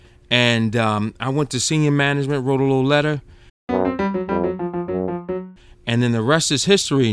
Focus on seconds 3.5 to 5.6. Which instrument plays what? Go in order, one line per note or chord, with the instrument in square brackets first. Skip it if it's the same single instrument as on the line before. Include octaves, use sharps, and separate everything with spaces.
[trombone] F#2 [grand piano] B3
[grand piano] C4
G3
F#3
[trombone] F2 [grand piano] G3
[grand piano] F#3
F3
F3
[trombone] F#2 [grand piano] F#3
[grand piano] F3
F#3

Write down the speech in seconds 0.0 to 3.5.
And um, I went to senior management, wrote a little letter,